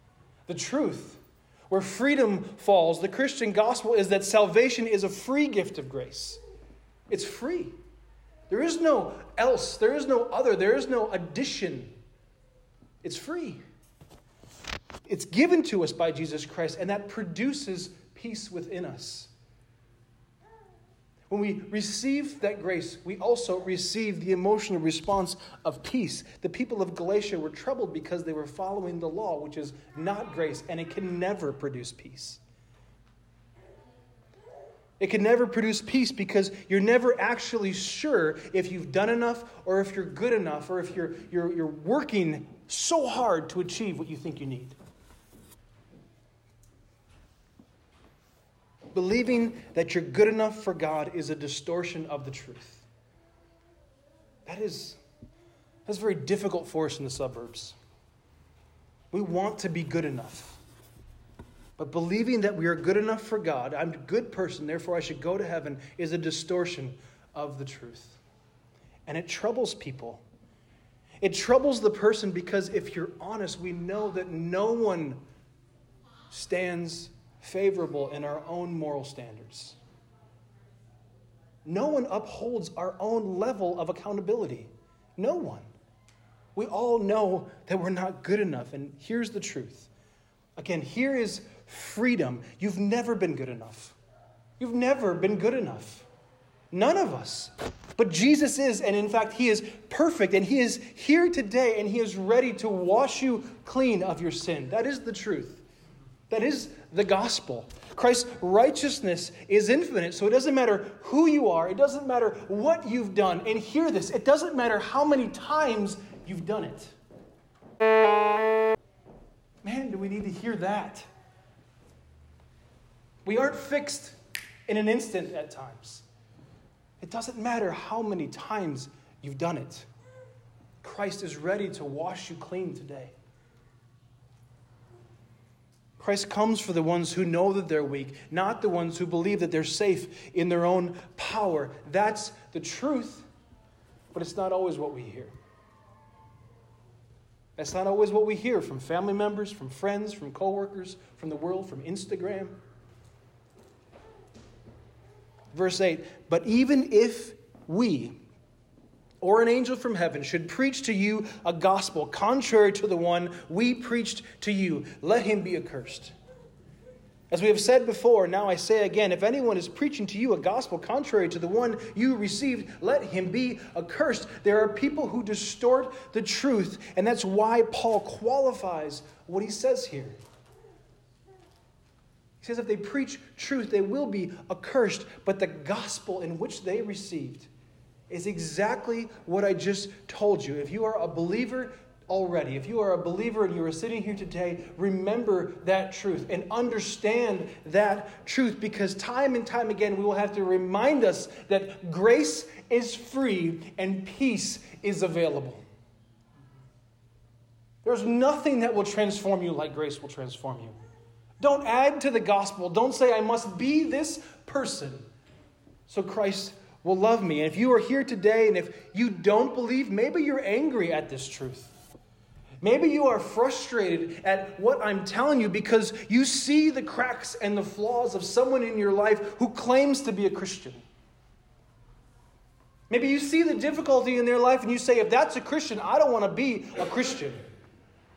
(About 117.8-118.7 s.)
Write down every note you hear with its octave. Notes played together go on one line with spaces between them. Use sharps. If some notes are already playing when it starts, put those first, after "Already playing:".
Already playing: A3
G#3
A3